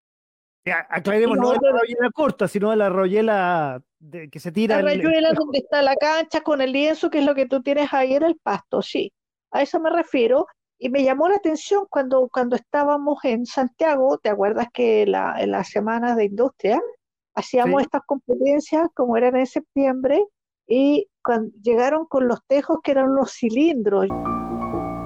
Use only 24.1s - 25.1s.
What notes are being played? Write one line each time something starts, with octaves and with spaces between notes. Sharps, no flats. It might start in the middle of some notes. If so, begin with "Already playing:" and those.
Already playing: A#1 A#2 A#3 C#6
A#2 D6
A#2
C#6
A#1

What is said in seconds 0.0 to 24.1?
aclaremos, no, de la royela corta, sino de la royela que se tira. La royela donde está la cancha con el lienzo, que es lo que tú tienes ahí en el pasto, sí. A eso me refiero. Y me llamó la atención cuando, cuando estábamos en Santiago, ¿te acuerdas que la, en las semanas de industria hacíamos estas competencias como eran en septiembre y cuando llegaron con los tejos que eran los cilindros?